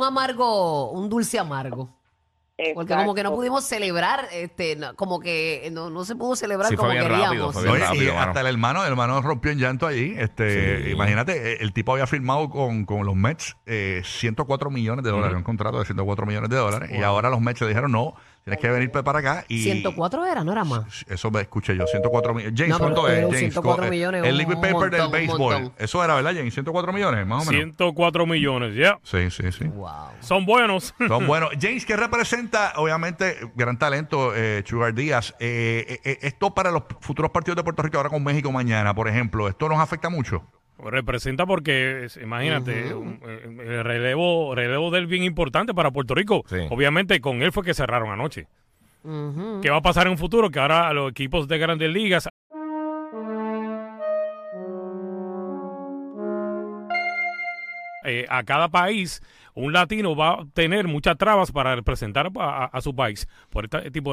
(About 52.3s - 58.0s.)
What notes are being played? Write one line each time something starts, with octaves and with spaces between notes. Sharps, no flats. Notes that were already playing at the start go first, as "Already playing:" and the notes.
D#4
A3
D#5
F#3 G3
C#4
G#3 F4
F5 C7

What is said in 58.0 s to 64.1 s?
eh, a cada país, un latino va a tener muchas trabas para representar a, a- a su país por este tipo